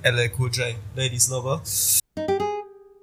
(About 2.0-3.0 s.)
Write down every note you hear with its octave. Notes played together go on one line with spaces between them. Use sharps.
D#4
G4
G#4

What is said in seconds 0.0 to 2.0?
LL Cool J, Ladies Lover.